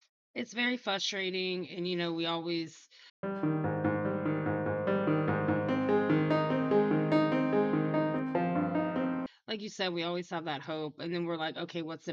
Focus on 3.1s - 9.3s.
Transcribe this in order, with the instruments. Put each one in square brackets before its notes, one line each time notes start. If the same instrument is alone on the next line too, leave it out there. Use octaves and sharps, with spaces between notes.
[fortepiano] G3
D#3
G#2
G#2
G3
D#3
G#2
G#2
G3
D#3
G#2
G#2
C4
G#3
D#3
D#4
C4
G#3
D#3
D#4
C4
G#3
D#3
D#4
C4
F3
G2
D#4
C4